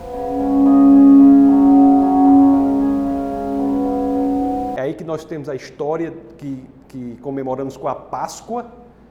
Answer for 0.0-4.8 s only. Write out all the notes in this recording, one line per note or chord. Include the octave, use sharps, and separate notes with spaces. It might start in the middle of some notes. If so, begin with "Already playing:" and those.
Already playing: F3 B3
C#3
G#3 C#4
C#3 D#5
G#3 C#4
C#3
F#3 C#4
C#3
F#3 C#4
F#2 A#4
C#3 G#3 C#4
F#2 G#4
C#3 G#3 C#4
C#3
F#3 B3
C#3 G#4
F#3 B3
G#2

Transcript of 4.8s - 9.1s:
é aí que nós temos a história que, que comemoramos com a Páscoa.